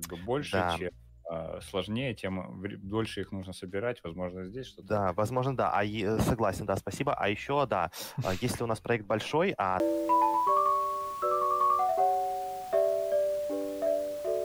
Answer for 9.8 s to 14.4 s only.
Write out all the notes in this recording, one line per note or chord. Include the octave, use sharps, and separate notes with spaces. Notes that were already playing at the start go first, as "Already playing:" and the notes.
Already playing: E4 B4 D5
B5
A5
B5
G4 D5 C#6
D6
C#6
F#4 B4 D5 E6
D6
C#6
D6
C#6
D6
F#5
E5
G4 C#5 F#5
G4 D5 E5
D5
D4 G4 B4
E5
D5
F#4 A4 D5 E5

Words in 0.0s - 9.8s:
бы больше, да. чем а, сложнее, тем дольше их нужно собирать. Возможно, здесь что-то. Да, возможно, да. А согласен, да, спасибо. А еще, да, а, если у нас проект большой, а